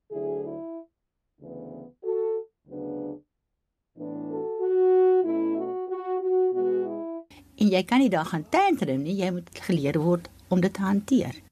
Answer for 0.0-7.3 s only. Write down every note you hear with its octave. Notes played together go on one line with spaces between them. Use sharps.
D2 D3 F#3 E4 G#4
E4
D2 C#3 E3 B3
F#4 A4
D2 C#3 F#3 B3 D4
A2 E3 B3 D4
F#4 A4
F#4
B2 A3 C#4 E4
F#4
F#4
F#4
B2 G#3 B3 F#4
E4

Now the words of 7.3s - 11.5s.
En jy kan nie daar gaan tantrum nie, jy moet geleer word om dit te hanteer.